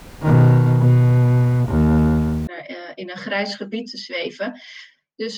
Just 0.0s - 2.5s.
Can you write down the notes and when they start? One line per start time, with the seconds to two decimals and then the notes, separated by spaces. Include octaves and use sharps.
0.22 B2 D#3
0.80 B2
1.68 D#2